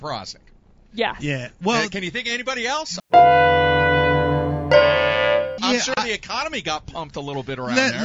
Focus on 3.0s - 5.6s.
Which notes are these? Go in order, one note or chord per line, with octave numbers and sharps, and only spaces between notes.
E2 D3 B4 F5
A2 C5 D5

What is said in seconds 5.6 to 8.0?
I'm sure I- the economy got pumped a little bit around let, there.